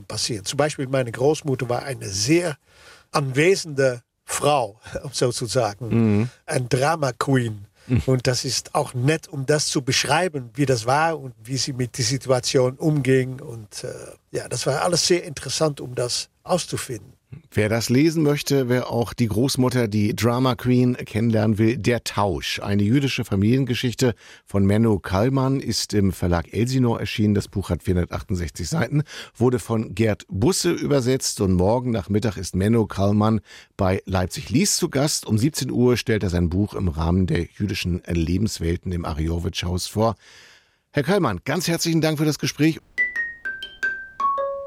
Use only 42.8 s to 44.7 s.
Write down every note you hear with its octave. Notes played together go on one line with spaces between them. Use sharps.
B6
A#6
G6
G7
G6
C#6
C#5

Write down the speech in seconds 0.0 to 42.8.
passieren. Zum Beispiel meine Großmutter war eine sehr anwesende Frau, um so zu sagen, ein Drama Queen. Und das ist auch nett, um das zu beschreiben, wie das war und wie sie mit der Situation umging. Und äh, ja, das war alles sehr interessant, um das auszufinden. Wer das lesen möchte, wer auch die Großmutter, die Drama Queen kennenlernen will, Der Tausch, eine jüdische Familiengeschichte von Menno Kallmann, ist im Verlag Elsinore erschienen. Das Buch hat 468 Seiten, wurde von Gerd Busse übersetzt und morgen Nachmittag ist Menno Kallmann bei Leipzig Lies zu Gast. Um 17 Uhr stellt er sein Buch im Rahmen der jüdischen Lebenswelten im Ariowitsch-Haus vor. Herr Kallmann, ganz herzlichen Dank für das Gespräch